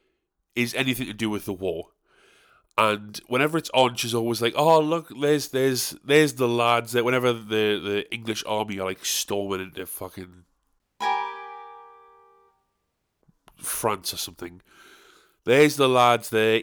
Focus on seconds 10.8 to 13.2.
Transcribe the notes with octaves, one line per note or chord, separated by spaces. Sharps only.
G4 A#4 G#5 B5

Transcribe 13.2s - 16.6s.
France or something." There's the lads there.